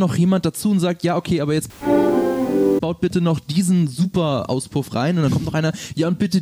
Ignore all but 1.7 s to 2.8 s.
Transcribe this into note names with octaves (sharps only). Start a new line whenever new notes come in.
B2 G3 B3 D4 F4 G#4
C4
D#3 G3 B3 D4 G4 B4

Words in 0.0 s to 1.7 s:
noch jemand dazu und sagt, ja, okay, aber jetzt